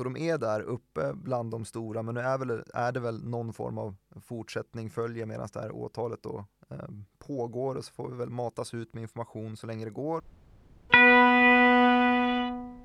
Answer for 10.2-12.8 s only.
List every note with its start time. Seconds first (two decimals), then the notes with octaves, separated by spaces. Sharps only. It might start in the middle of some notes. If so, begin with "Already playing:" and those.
10.94 B3 B4